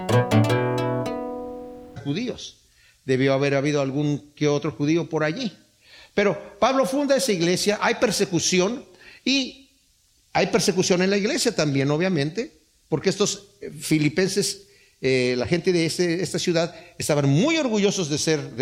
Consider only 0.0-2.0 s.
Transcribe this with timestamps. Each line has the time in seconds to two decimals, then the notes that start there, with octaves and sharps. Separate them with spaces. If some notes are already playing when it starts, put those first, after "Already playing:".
Already playing: F#3
0.09 A2
0.12 B2 B3
0.31 A2 D4
0.44 D4
0.49 B2 E4
0.78 E4
1.06 B3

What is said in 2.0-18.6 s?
judíos. Debió haber habido algún que otro judío por allí. Pero Pablo funda esa iglesia, hay persecución y hay persecución en la iglesia también, obviamente, porque estos filipenses, eh, la gente de este, esta ciudad, estaban muy orgullosos de ser de